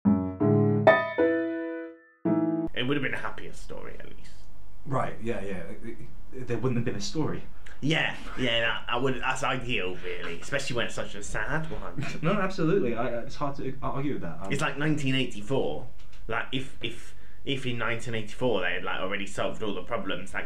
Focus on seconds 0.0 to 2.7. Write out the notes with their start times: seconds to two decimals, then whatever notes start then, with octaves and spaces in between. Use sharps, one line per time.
0.05 F#2
0.40 A2 D3 G#3
0.87 D#5 E5 B5 A6 C#7
1.18 E4 B4
2.25 E3 A3 D#4